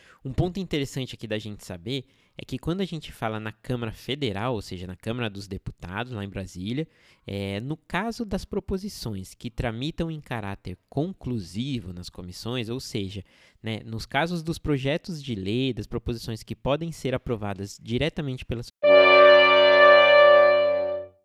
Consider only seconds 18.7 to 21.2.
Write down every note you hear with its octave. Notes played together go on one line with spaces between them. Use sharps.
F#2 D5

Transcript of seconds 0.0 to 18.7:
um ponto interessante aqui da gente saber é que quando a gente fala na Câmara Federal, ou seja, na Câmara dos Deputados, lá em Brasília, é, no caso das proposições que tramitam em caráter conclusivo nas comissões, ou seja, né, nos casos dos projetos de lei, das proposições que podem ser aprovadas diretamente pelas